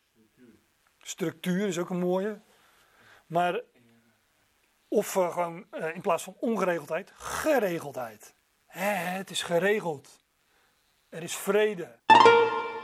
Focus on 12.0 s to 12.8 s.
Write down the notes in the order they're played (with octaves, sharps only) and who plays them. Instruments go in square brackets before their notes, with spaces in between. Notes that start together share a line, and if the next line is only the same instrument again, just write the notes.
[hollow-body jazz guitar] A5
A#5
C6
A#4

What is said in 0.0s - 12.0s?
Structuur is ook een mooie. Maar, of uh, gewoon uh, in plaats van ongeregeldheid, geregeldheid het is geregeld. Er is vrede.